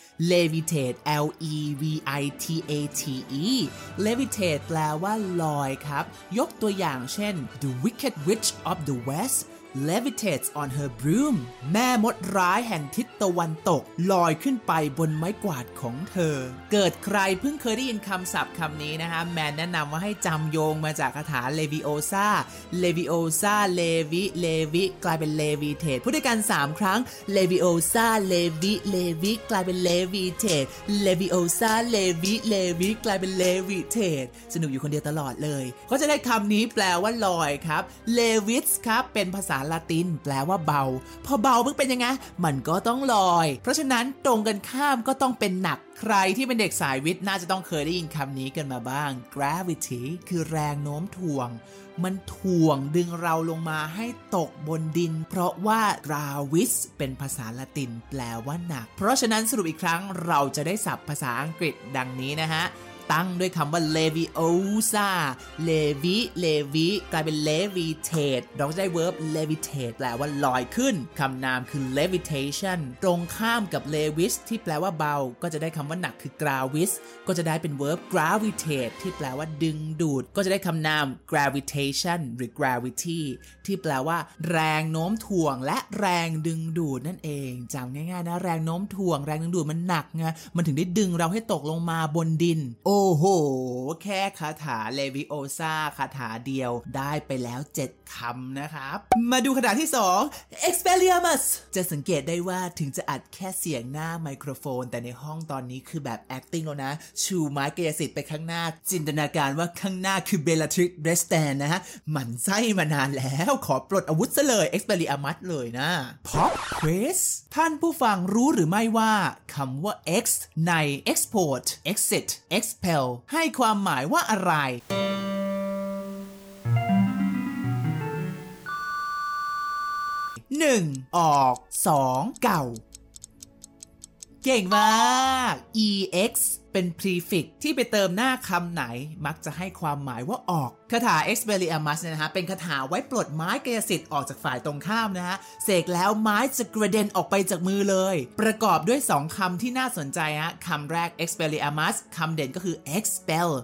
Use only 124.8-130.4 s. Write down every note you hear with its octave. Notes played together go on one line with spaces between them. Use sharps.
G3
A#2
F5
G3
C4
C#4
B3
C#4
B2
D#3
A4
F#3
D6 F#6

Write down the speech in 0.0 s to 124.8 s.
levitate L E V I T A T E levitate แปลว่า ลอยครับ ยกตัวอย่างเช่น the wicked witch of the west levitates on her broom แม่มดร้ายแห่งทิศตะวันตก ลอยขึ้นไปบนไม้กวาดของเธอ เกิดใครเพิ่งเคยได้ยินคำศัพท์คำนี้นะคะ แมนแนะนำว่าให้จำโยงมาจากคาถา leviosa leviosa levi levi กลายเป็น levitate พูดด้วยกัน 3 ครั้ง leviosa levi levi กลายเป็น levitate leviosa levi levi กลายเป็น levitate สนุกอยู่คนเดียวตลอดเลย ก็จะได้คำนี้แปลว่าลอยครับ levis ครับเป็นภาษาละติน แปลว่าเบา พอเบาเพิ่งเป็นยังไง มันก็ต้องลอย เพราะฉะนั้นตรงกันข้ามก็ต้องเป็นหนัก ใครที่เป็นเด็กสายวิทย์น่าจะต้องเคยได้ยินคำนี้กันมาบ้าง gravity คือแรงโน้มถ่วง มันถ่วงดึงเราลงมาให้ ตกบนดิน เพราะว่า gravis เป็นภาษาละติน แปลว่าหนัก เพราะฉะนั้นสรุปอีกครั้งเราจะได้ศัพท์ภาษาอังกฤษดังนี้นะฮะ ตั้งด้วยคำว่า leviosa levi levi กลายเป็น levitate เราจะได้ verb levitate แปลว่าลอยขึ้นคำนามคือ levitation ตรงข้ามกับ levis ที่แปลว่าเบา ก็จะได้คำว่าหนักคือ gravis ก็จะได้เป็น verb gravitate ที่แปลว่าดึงดูด ก็จะได้คำนาม gravitation หรือ gravity ที่แปลว่าแรงโน้มถ่วงและแรงดึงดูดนั่นเองจำง่ายๆนะ แรงโน้มถ่วง แรงดึงดูดมันหนักไงมันถึงได้ดึงเราให้ตกลงมาบนดิน โอ้โห แค่คาถาเลวิโอซาคาถาเดียวได้ไปแล้ว7 คำนะครับ มาดูคาถาที่ 2 expelliarmus จะสังเกตได้ว่าถึงจะอัดแค่เสียงหน้าไมโครโฟน แต่ในห้องตอนนี้คือแบบ acting แล้วนะ ชูไม้กายสิทธิ์ไปข้างหน้า จินตนาการว่าข้างหน้าคือเบลทริกเบสแตนนะฮะหมันไส้มานานแล้วขอปลดอาวุธซะเลย expelliarmus เลยนะ pop quiz ท่านผู้ฟังรู้หรือไม่ว่าคำว่า x ใน export exit expel ให้ความหมายว่าอะไร